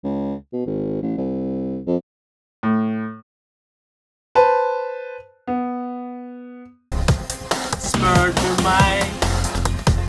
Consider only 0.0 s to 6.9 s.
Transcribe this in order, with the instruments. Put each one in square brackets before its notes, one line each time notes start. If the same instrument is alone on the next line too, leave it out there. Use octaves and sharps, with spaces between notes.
[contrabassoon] C#2
B2
G#1
A1
C2
F2
[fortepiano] A2
[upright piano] B4 C5 A5
B3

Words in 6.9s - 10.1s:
Spør du meg,